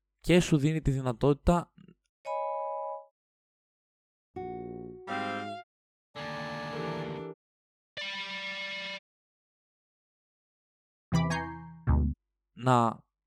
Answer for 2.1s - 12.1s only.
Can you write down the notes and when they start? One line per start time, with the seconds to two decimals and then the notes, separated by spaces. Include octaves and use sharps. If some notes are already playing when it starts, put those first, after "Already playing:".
2.25 C#5 D#5 G#5 B5
4.36 A#1 F#4
5.08 G#2 G3 C4 F5
6.16 D#2 D3 D5 G#5 A5
6.73 E3 D4 G4 A4 A#4
7.98 D5 B5
11.12 E2 C3 E3 B5 D6
11.30 E3 G#5 A#5 C#6 G6 C7
11.87 D2 G#2 B2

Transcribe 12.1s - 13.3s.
να